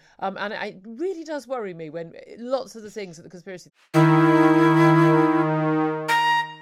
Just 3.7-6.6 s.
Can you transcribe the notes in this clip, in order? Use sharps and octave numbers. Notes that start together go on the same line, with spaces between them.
D#3 E4
A#5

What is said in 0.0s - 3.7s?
Um, and it really does worry me when lots of the things that the conspiracy